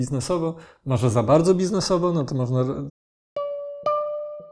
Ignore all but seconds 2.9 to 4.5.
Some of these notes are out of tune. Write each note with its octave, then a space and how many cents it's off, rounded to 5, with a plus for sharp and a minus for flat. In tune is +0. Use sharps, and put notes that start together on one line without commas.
D5 -40
D5 +20